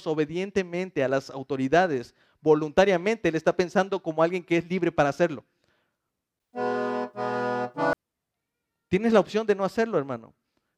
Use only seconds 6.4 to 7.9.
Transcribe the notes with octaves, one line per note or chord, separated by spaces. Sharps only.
B2 G#3 B3
B2 G#3 B3
C#3 E3 G#3 D4